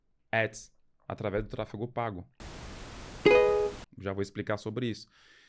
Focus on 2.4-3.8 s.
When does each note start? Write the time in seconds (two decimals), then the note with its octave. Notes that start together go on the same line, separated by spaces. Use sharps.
3.26 G#4
3.31 B4
3.35 D#5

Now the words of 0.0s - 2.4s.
Ads através do tráfego pago.